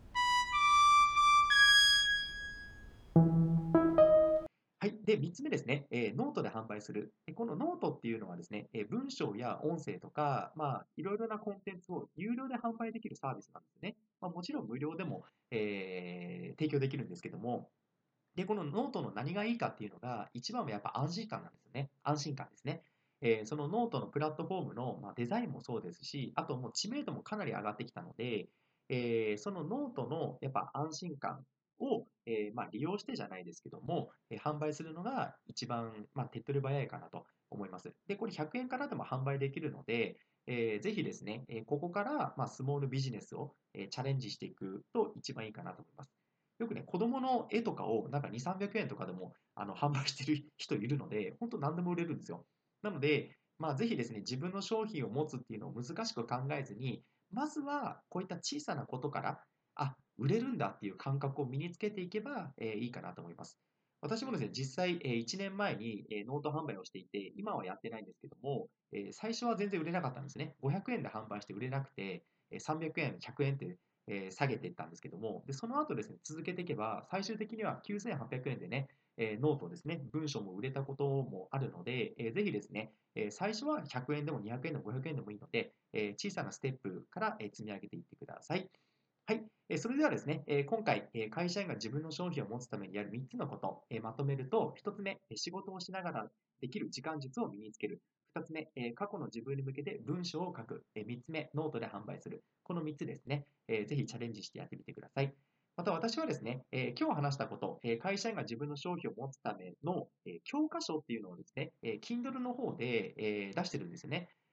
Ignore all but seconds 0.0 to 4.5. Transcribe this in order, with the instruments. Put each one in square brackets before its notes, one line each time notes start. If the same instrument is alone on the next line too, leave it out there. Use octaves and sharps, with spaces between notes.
[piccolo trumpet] B5
D6
D6
G#6
[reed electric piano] E3
E4
D#5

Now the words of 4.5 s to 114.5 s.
はい。で、3つ目ですね、えー、ノートで販売する。このノートっていうのはですね、えー、文章や音声とか、まあ、いろいろなコンテンツを有料で販売できるサービスなんですね。まあ、もちろん無料でも、えー、提供できるんですけども、で、このノートの何がいいかっていうのが、一番はやっぱ安心感なんですよね。安心感ですね。えーそのノートのプラットフォームの、まあ、デザインもそうですし、あともう知名度もかなり上がってきたので、えーそのノートのやっぱ安心感、えーまあ、利用してじゃないですけども、えー販売するのが一番、まあ、手っ取り早いかなと思います。で、これ100円からでも販売できるので、えーぜひですね、えここから、まあ、スモールビジネスを、えチャレンジしていくと一番いいかなと思います。よくね、子供の絵とかをなんか2、300円とかでもあの販売してる人いるので、本当何でも売れるんですよ。なので、まあ、ぜひですね、自分の商品を持つっていうのを難しく考えずに、まずはこういった小さなことから、あ、売れるんだっていう感覚を身につけていけば、えいいかなと思います。私もですね、実際、え1年前に、えノート販売をしていて、今はやってないんですけども、え最初は全然売れなかったんですね。500円で販売して売れなくて、え300円、100円ってえ下げていったんですけども、で、その後ですね、続けていけば、最終的には9800円でね、えノートですね、文章も売れたこともあるので、えーぜひですね、え最初は100円でも200円でも500円でもいいので、え小さなステップから、え積み上げていってください。はい。それではですね、今回、会社員が自分の商品を持つためにやる3つのこと、まとめると、1つ目、仕事をしながら できる時間術を身につける。2つ目、過去の自分に向けて文章を書く。3つ目、ノートで販売する。この3つですね、ぜひチャレンジしてやってみてください。また私はですね、え今日話したこと、え会社員が自分の商品を持つための、え教科書っていうのをですね、えー Kindle の方で、え出してるんですよね。